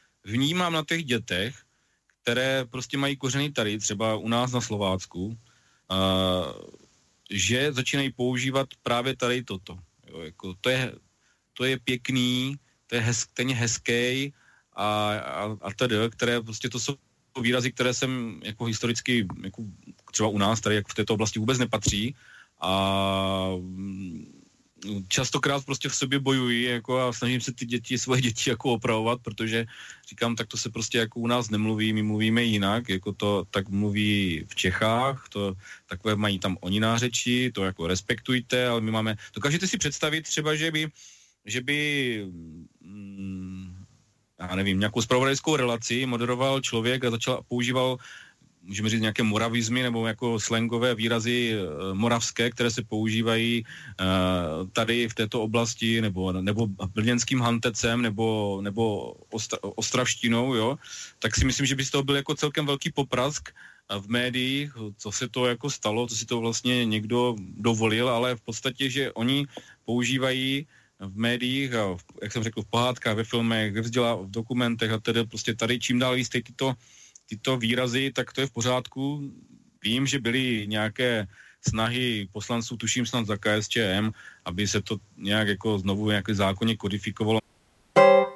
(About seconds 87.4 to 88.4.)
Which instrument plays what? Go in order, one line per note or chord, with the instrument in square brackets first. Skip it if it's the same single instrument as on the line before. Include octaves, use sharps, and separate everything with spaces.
[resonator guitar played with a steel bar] G3 C5 [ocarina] C#5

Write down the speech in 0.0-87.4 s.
vnímám na těch dětech, které prostě mají kořeny tady, třeba u nás na Slovácku, uh, že začínají používat právě tady toto. Jo, jako to, je, to je pěkný, to je, hez, ten je hezký, a, a, a tedy, které prostě to jsou výrazy, které jsem jako historicky jako třeba u nás tady jako v této oblasti vůbec nepatří. A mm, častokrát prostě v sobě bojuji jako a snažím se ty děti, svoje děti jako opravovat, protože říkám, tak to se prostě jako u nás nemluví, my mluvíme jinak, jako to tak mluví v Čechách, to takové mají tam oni nářeči, to jako respektujte, ale my máme, dokážete si představit třeba, že by, že by mm, já nevím, nějakou spravodajskou relaci moderoval člověk a začal používal můžeme říct nějaké moravizmy nebo jako slangové výrazy e, moravské, které se používají e, tady v této oblasti nebo, nebo brněnským hantecem nebo, nebo ostra, ostravštinou, jo, tak si myslím, že by z toho byl jako celkem velký poprask v médiích, co se to jako stalo, co si to vlastně někdo dovolil, ale v podstatě, že oni používají v médiích a v, jak jsem řekl, v pohádkách, ve filmech, ve vzdělá, v dokumentech a tedy prostě tady čím dál víc tyto, tyto výrazy, tak to je v pořádku. Vím, že byly nějaké snahy poslanců, tuším snad za KSČM, aby se to nějak jako znovu nějaké zákonně kodifikovalo.